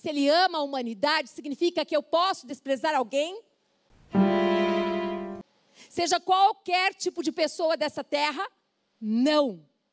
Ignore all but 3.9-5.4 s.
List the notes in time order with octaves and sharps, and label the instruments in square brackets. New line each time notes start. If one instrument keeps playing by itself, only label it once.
[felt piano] G3 [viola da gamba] G#3 E4 F4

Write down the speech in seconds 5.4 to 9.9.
Seja qualquer tipo de pessoa dessa terra? Não.